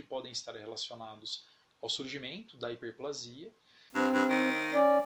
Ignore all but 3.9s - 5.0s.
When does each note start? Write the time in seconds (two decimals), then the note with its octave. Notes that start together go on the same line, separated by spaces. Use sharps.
3.95 G2 C4
4.14 G2
4.30 D#3
4.74 C#4 D5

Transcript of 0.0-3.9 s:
podem estar relacionados ao surgimento da hiperplasia,